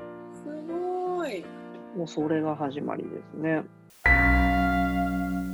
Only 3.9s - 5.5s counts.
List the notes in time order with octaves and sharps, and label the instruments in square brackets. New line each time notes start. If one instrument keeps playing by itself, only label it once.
[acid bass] B1 [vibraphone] F#3 C#4 [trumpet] F5 [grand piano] B6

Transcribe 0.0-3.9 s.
すごい。もうそれが始まりですね。